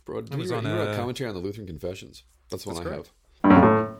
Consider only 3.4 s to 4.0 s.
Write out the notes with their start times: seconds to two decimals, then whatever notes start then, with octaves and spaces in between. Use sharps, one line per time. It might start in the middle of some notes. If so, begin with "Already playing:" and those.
3.44 G2
3.50 F#2
3.56 F2
3.62 A2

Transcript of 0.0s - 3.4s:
Bro, I was you, on wrote, you wrote a- a commentary on the Lutheran Confessions. That's the one That's I correct. have.